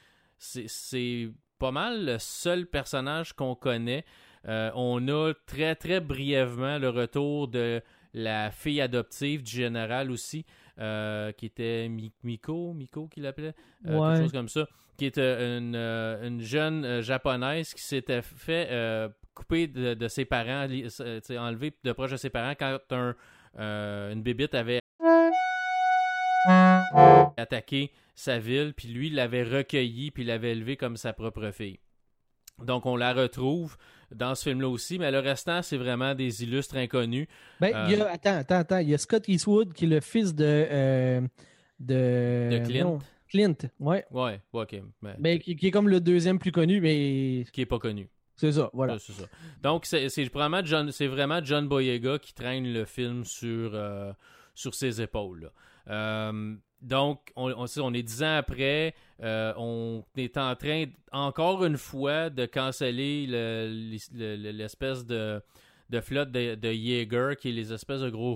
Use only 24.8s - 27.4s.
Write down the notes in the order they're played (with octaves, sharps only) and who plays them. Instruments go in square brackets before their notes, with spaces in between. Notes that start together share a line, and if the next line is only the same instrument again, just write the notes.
[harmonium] E4
F#5
[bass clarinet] F#3
[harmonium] E2 F3 A#3 [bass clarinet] D3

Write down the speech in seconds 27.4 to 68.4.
attaqué sa ville, puis lui l'avait recueilli, puis l'avait élevé comme sa propre fille. Donc, on la retrouve dans ce film-là aussi, mais le restant, c'est vraiment des illustres inconnus. Ben, il y a, attends, attends, attends, il y a Scott Eastwood qui est le fils de, de, de Clint. Clint, ouais. Ouais, ok. Mais, ben, qui, est comme le deuxième plus connu, mais. Qui est pas connu. C'est ça, voilà. C'est ça. Donc, c'est vraiment John, c'est vraiment John Boyega qui traîne le film sur, euh, sur ses épaules. Euh, donc, on, est dix ans après, euh, on est en train, encore une fois, de canceller l'espèce de, flotte de, de Jaeger, qui est les espèces de gros